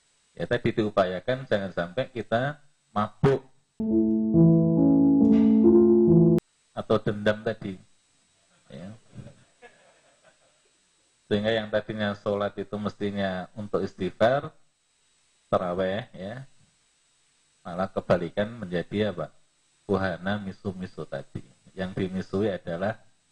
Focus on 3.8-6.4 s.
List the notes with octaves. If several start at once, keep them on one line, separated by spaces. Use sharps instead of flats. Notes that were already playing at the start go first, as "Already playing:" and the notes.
Already playing: A3
E4
E3
C#4
A3
F4
E3